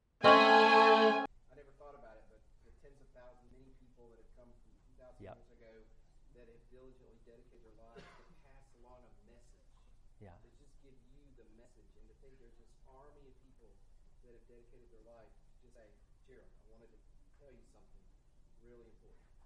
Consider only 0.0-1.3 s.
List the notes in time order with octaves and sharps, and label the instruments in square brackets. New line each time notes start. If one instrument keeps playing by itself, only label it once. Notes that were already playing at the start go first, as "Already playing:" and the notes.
[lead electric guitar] A3 [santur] C4 C#4 [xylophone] D#5 F#7 [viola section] G#5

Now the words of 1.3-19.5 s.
I never thought about it, but the tens of thousands, many people that have come from two thousand Yep. years ago that have diligently dedicated their lives to pass along a message. Yeah. To just give you the message and to think there's this army of people that have dedicated their life to just say, Gerald, I wanted to tell you something really important.